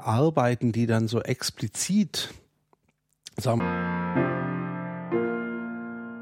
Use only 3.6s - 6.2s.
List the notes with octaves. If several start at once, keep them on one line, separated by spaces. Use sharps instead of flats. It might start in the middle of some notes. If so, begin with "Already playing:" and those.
Already playing: F2 F3 A#3
C3 F3 D4 G4
A#2 A#3 F4